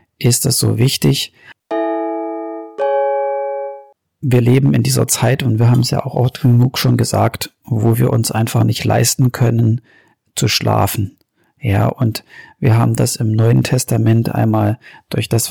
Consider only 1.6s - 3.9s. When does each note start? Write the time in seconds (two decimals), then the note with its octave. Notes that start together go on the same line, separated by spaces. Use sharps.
1.71 E4 A4 E5 G#5
2.78 G#4 C#5 G#5